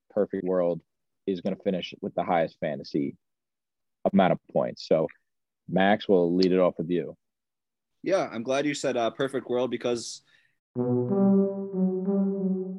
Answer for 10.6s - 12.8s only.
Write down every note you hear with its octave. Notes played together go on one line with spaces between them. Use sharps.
B2
G3
F#3
G3
F#3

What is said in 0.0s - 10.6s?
perfect world, is going to finish with the highest fantasy amount of points. So Max will lead it off with you. Yeah, I'm glad you said uh, perfect world because